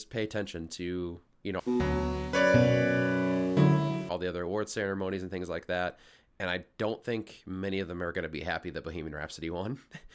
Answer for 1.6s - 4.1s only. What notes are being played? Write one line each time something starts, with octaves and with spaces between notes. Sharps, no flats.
B2
D2 F#3 B3
F#2 B4 C#5 D5
B2
D3 F#3 G#3 E4